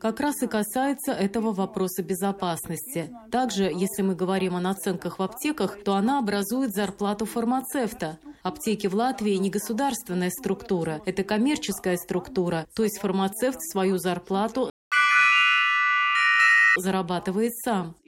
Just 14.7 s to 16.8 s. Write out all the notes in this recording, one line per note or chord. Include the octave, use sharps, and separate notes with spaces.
D6 F#6 B6 C7 D7 F#7
E6 F#6 A6 D7 D#7
F7
F6 A#6 D7
E6 A#6 B6 E7